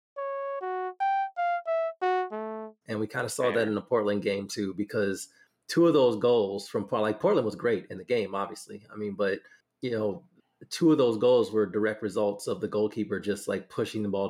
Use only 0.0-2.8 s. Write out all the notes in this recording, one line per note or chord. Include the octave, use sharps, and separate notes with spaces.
C#5
F#4
G5
F5
E5
F#4
A3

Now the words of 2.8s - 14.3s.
And we kind of saw that in the Portland game too, because two of those goals from like Portland was great in the game, obviously. I mean, but you know, two of those goals were direct results of the goalkeeper just like pushing the ball